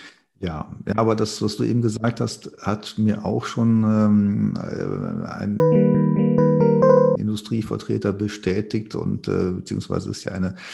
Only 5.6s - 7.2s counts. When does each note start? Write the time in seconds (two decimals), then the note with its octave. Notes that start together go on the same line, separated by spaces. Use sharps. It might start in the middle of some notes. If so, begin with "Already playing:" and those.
Already playing: D#3 B4
5.72 G3 A#3
5.95 D#3
6.16 G3 A#3
6.38 D#3 B4
6.60 G3 A#3 A#4
6.82 D#3 C5
6.89 B4
6.97 C5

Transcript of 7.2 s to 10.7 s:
Industrievertreter bestätigt und äh, beziehungsweise ist ja eine